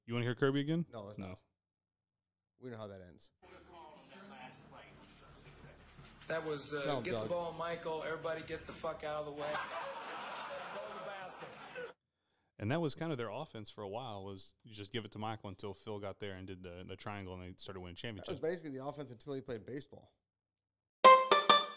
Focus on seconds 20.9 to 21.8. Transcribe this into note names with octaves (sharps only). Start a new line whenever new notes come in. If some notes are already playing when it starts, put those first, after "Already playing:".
C5 C6
D5 D6
D5 D6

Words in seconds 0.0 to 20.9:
You want to hear Kirby again? No, that's No. not. We know how that ends. That was uh, Tell 'em, get Doug. the ball, Michael. Everybody get the fuck out of the way. Go to the basket. And that was kind of their offense for a while. Was you just give it to Michael until Phil got there and did the the triangle and they started winning championships. That was basically the offense until he played baseball.